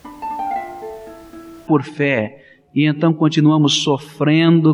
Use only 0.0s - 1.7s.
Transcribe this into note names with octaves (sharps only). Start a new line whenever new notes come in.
D4 B5
A5
D4
G5
F5
F4 E5
A4
E4
E4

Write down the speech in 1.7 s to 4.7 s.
por fé. E então continuamos sofrendo,